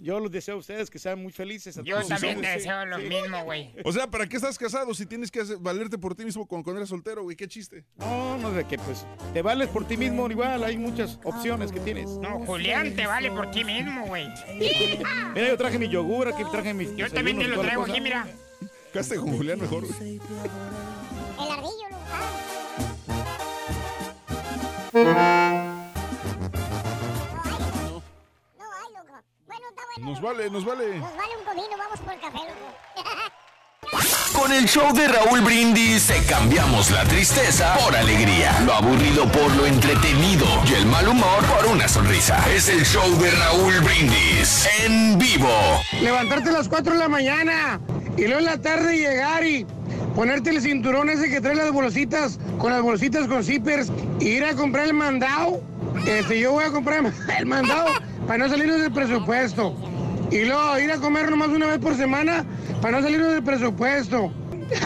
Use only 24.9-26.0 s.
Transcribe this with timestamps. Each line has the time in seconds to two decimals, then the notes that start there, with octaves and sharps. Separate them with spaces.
24.95 A#3
25.04 E3
25.13 F3